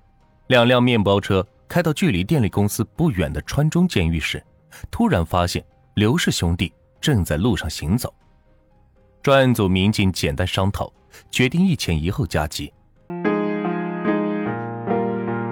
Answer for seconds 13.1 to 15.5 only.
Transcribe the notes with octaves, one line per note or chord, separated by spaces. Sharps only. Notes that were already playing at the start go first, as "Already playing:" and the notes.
Already playing: F3
G#3 D#4 G#4
F3
G#3 D#4 G#4
A#2
G3 A#3 F4 A#4
A#2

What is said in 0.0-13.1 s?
两辆面包车开到距离电力公司不远的川中监狱时，突然发现刘氏兄弟正在路上行走。专案组民警简单商讨，决定一前一后夹击。